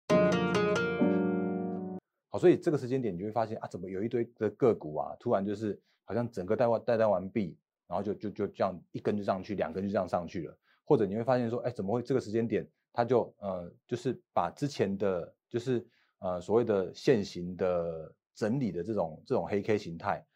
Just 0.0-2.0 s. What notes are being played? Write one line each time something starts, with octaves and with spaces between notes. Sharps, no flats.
F#2 D3 F3 G#3
A#3
G#3
A#3
G#2 F#3 D4 F#4 D5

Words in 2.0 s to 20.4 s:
好，所以这个时间点，你就会发现啊，怎么有一堆的个股啊，突然就是好像整个带完带单完毕，然后就就就这样一根就上去，两根就这样上去了，或者你会发现说，哎，怎么会这个时间点？他就呃，就是把之前的，就是 呃所谓的现行的整理的这种这种黑 K 形态，